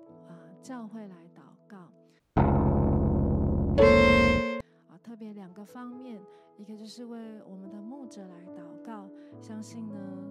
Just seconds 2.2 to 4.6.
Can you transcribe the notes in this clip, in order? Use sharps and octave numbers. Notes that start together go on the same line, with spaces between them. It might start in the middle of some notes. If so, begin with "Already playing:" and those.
F1 C#2
A#3 A4 C5 C#5